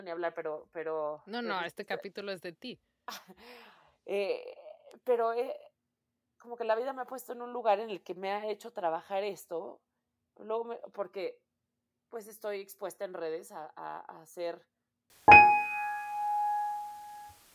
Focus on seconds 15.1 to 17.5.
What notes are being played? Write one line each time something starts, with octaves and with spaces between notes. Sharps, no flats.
G#5 D#7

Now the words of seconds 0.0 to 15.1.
ni hablar, pero... pero no, no, este capítulo es de ti. eh, pero eh, como que la vida me ha puesto en un lugar en el que me ha hecho trabajar esto, luego porque pues estoy expuesta en redes a, a, ser,